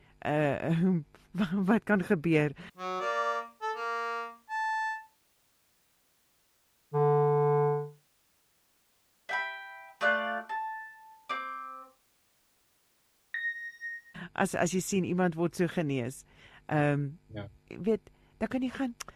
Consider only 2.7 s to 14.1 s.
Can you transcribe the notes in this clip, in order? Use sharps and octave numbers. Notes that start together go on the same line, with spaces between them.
F#3
A#3 D5
A4
A#3
A5
D3
E5 G5 B5
A3 F4 D5 F#6
A5
C4 D6
A#6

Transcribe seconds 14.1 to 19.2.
as as jy sien iemand word so genees. Ehm um, ja. weet dan kan jy gaan